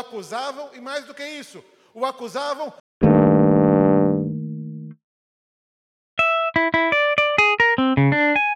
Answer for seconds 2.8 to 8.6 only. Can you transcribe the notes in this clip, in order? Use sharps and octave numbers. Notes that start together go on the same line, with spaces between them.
G2 D#3 A3 A#3
E5
E4
E4
D5
D5
G#4
A#4
C4
C#3
D4
G#5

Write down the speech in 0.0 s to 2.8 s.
acusavam, e mais do que isso, o acusavam